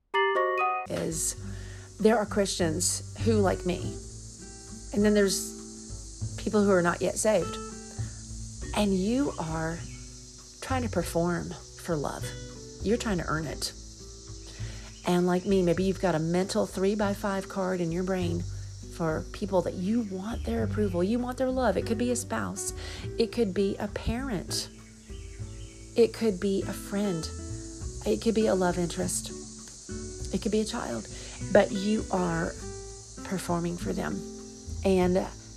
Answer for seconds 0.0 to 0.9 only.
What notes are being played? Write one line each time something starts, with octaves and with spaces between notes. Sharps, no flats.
G4 A#5 D6 A6 C7 F#7
F#4 C5 D#5 C#6 A#6
F#5 D#6 D#7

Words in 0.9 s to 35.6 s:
is, there are Christians who like me, and then there's people who are not yet saved, and you are trying to perform for love. You're trying to earn it. And like me, maybe you've got a mental three by five card in your brain for people that you want their approval, you want their love. It could be a spouse, it could be a parent, it could be a friend, it could be a love interest, it could be a child, but you are performing for them. And